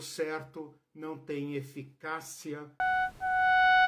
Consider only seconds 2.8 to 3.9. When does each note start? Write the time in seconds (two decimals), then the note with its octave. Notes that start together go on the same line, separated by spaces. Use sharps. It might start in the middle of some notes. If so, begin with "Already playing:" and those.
Already playing: F#5
3.23 F#5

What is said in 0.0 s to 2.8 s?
certo não tem eficácia